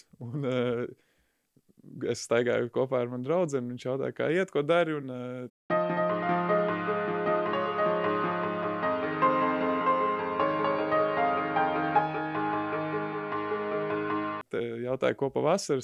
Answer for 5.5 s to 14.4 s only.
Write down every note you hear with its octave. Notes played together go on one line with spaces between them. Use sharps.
F3 D#5
F3
D#5
G#2
F5
F3
G#3 D#5
G#2
G#3
F3
F3 D#5
G#2
C#5
G#3
D#5
F3
G#2
F3
G#2
G#2
F2 D#5
D#3
F2 C5
F2
F2
F2
C5
G#3
F2
D#3 C#5
G#3
C#5
D#3
D#5
G#3
F2 F5
D#3
F2 G5
D#3
D#3 G#5
D#3
G#2
G#2
D#3
G#3
G#3
G#2
G#3
D#3
G#2
G#2